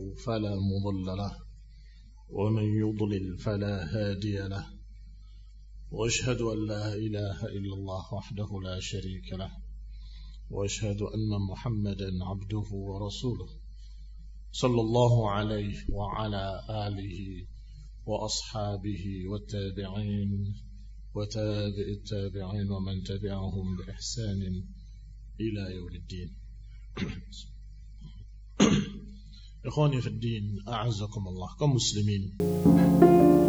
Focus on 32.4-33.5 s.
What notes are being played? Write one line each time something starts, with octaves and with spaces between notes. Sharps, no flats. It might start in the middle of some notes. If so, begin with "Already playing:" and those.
Already playing: F#2 D3 F3 G#4
D2 C#3 F3
F4
D4